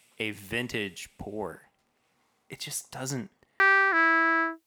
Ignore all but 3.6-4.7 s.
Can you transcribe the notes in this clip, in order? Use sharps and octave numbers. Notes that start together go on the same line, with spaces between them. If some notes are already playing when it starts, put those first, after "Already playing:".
Already playing: G4
E4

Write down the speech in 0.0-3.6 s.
a vintage pour. It just doesn't